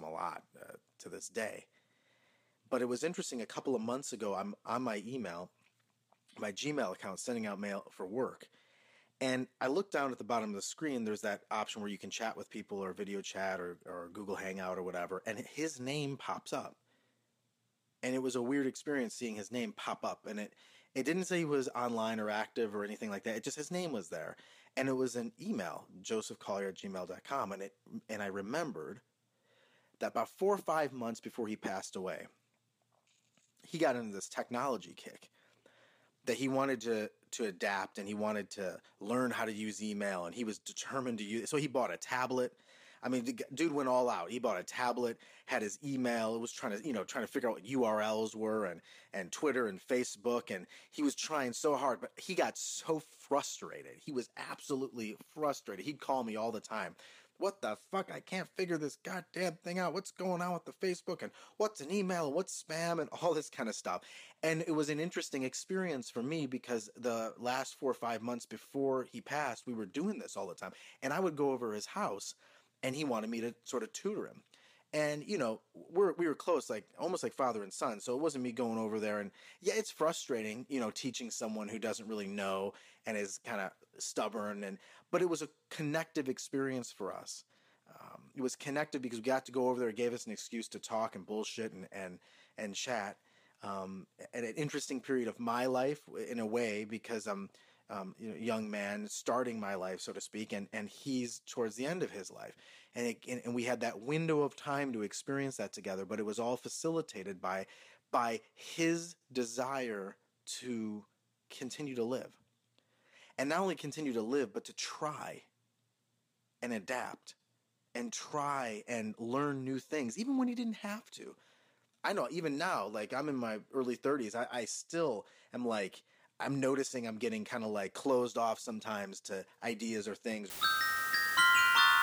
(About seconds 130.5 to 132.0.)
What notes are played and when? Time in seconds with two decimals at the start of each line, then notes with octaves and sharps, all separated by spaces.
130.61 D#6 E6 G6
130.81 A#6
131.13 G#6 A#6
131.37 C6 F6 B6 G7
131.55 F#6 D7 D#7 F7
131.75 A#5 C#6 D#6 F#6 A6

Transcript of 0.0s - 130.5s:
a lot uh, to this day. But it was interesting. A couple of months ago, I'm on my email, my Gmail account, sending out mail for work, and I look down at the bottom of the screen. There's that option where you can chat with people, or video chat, or, or Google Hangout, or whatever. And his name pops up, and it was a weird experience seeing his name pop up. And it it didn't say he was online or active or anything like that. It just his name was there. And it was an email, josephcollier at gmail.com. And it and I remembered that about four or five months before he passed away, he got into this technology kick that he wanted to to adapt and he wanted to learn how to use email and he was determined to use so he bought a tablet I mean, dude went all out. He bought a tablet, had his email, was trying to, you know, trying to figure out what URLs were and, and Twitter and Facebook. And he was trying so hard, but he got so frustrated. He was absolutely frustrated. He'd call me all the time. What the fuck? I can't figure this goddamn thing out. What's going on with the Facebook and what's an email and what's spam and all this kind of stuff. And it was an interesting experience for me because the last four or five months before he passed, we were doing this all the time. And I would go over his house and he wanted me to sort of tutor him. And you know, we're we were close, like almost like father and son. So it wasn't me going over there and yeah, it's frustrating, you know, teaching someone who doesn't really know and is kind of stubborn. And but it was a connective experience for us. Um, it was connective because we got to go over there. It gave us an excuse to talk and bullshit and and and chat. Um, at an interesting period of my life, in a way, because I'm um, you know, young man starting my life, so to speak, and, and he's towards the end of his life. And, it, and, we had that window of time to experience that together, but it was all facilitated by, by his desire to continue to live. And not only continue to live, but to try and adapt and try and learn new things, even when he didn't have to. I know, even now, like I'm in my early 30s, I, I still am like, I'm noticing I'm getting kind of like closed off sometimes to ideas or things